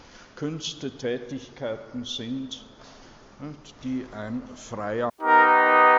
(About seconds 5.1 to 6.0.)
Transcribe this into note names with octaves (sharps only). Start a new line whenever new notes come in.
B3 D#4 G4 A#4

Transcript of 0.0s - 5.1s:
Künste Tätigkeiten sind, nicht? die ein freier